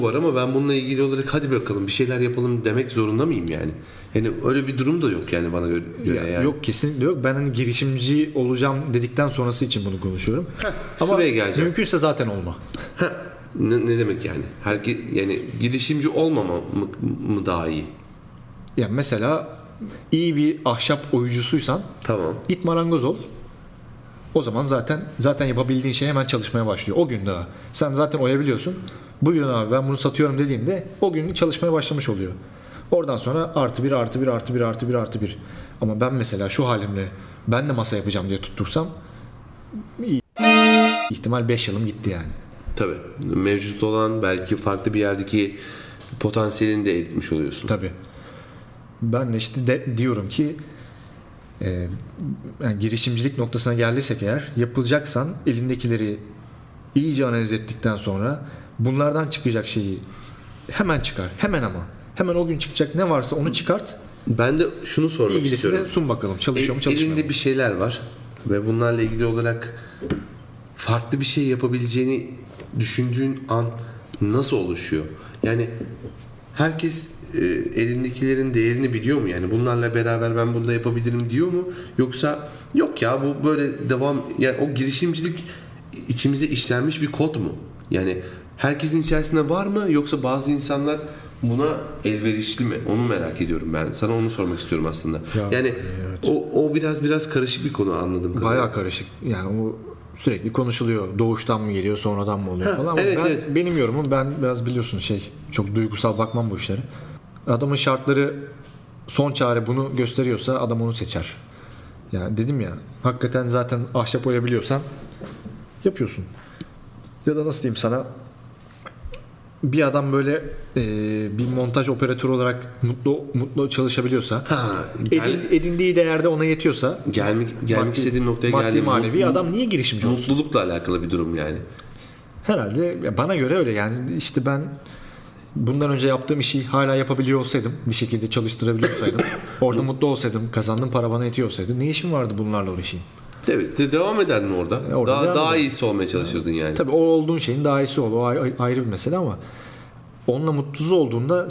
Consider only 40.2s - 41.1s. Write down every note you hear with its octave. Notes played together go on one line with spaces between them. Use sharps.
A3 D#4 D#5 F5 D#6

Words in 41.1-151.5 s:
ihtimal 5 yılım gitti yani. Tabii. Mevcut olan belki farklı bir yerdeki potansiyelini de eritmiş oluyorsun. Tabii. Ben de işte de diyorum ki e, yani girişimcilik noktasına geldiysek eğer yapılacaksan elindekileri iyice analiz ettikten sonra bunlardan çıkacak şeyi hemen çıkar. Hemen ama. Hemen o gün çıkacak ne varsa onu çıkart. Ben de şunu sormak İlgilisini istiyorum. sun bakalım. Çalışıyor mu El- çalışmıyor mu? elinde bir şeyler var ve bunlarla ilgili olarak farklı bir şey yapabileceğini düşündüğün an nasıl oluşuyor? Yani herkes e, elindekilerin değerini biliyor mu? Yani bunlarla beraber ben bunu da yapabilirim diyor mu? Yoksa yok ya bu böyle devam yani o girişimcilik içimize işlenmiş bir kod mu? Yani herkesin içerisinde var mı yoksa bazı insanlar buna elverişli mi? Onu merak ediyorum ben. Sana onu sormak istiyorum aslında. Ya, yani o, o biraz biraz karışık bir konu anladım. kadarıyla. Bayağı karışık. Yani o sürekli konuşuluyor. Doğuştan mı geliyor, sonradan mı oluyor Ha, falan. Evet, ben, evet. benim yorumum ben biraz biliyorsun şey çok duygusal bakmam bu işlere. Adamın şartları son çare bunu gösteriyorsa adam onu seçer. Yani dedim ya hakikaten zaten ahşap oyabiliyorsan yapıyorsun. Ya da nasıl diyeyim sana bir adam böyle e, bir montaj operatörü olarak mutlu mutlu çalışabiliyorsa Ha, edin, gel- edindiği değerde ona yetiyorsa gelmek gelmek maddi- istediğin noktaya maddi geldim. manevi adam niye girişimci olsun? Mutlulukla alakalı bir durum yani. Herhalde bana göre öyle yani işte ben bundan önce yaptığım işi hala yapabiliyor olsaydım bir şekilde çalıştırabiliyorsaydım orada mutlu olsaydım kazandığım para bana yetiyor olsaydı ne işim vardı bunlarla uğraşayım? Evet, de devam ederdin orada. E, orada daha daha ederim. iyisi olmaya çalışırdın yani. Tabii o olduğun şeyin daha iyisi ol o ay- ayrı bir mesele ama onunla mutsuz olduğunda